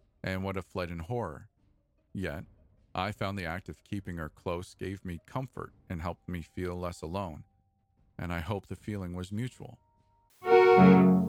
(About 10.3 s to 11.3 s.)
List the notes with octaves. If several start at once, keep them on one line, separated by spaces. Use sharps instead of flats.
F#4 A#4
F#2 C#3 F#3 A3